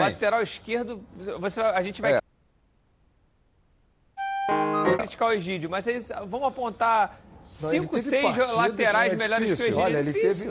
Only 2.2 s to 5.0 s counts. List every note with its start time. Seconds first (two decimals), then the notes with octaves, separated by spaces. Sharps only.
4.17 G5
4.49 D#3 G#3
4.73 D#6
4.85 G2 F3 F#3 A#6